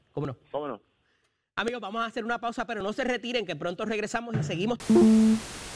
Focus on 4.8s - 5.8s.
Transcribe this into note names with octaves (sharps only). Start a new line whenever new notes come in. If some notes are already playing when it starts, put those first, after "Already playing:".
A3
F4
A3